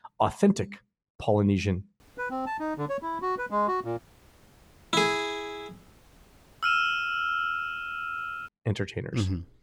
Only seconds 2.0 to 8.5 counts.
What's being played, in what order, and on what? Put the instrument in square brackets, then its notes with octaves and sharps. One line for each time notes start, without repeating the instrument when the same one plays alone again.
[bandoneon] B4
C4
A5
D#4
D3
C#5
E4
F#4
B4
G#3
F#4
A#2
[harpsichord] E4 G#4
[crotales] E6 F6 D#7 E7